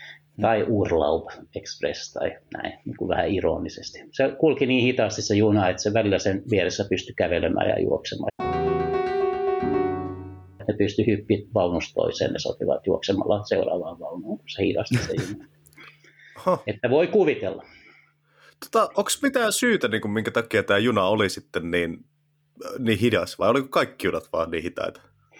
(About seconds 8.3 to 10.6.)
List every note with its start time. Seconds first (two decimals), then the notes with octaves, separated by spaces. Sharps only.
8.39 E2 C#3 F#3 F#4
8.53 G4
8.67 F#4
8.80 G4
8.93 F#4
9.06 G4
9.20 F#4
9.33 G4
9.47 F#4
9.60 F#2 D3 F#3 G4
9.73 F#4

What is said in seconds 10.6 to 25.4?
että ne pystyi hyppiä vaunusta toiseen, ne sotilaat juoksemalla seuraavaan vaunuun, kun se hidasti se juna. Että voi kuvitella. Tota, Onko mitään syytä, niin kuin, minkä takia tämä juna oli sitten niin, niin hidas, vai oliko kaikki junat vaan niin hitaita?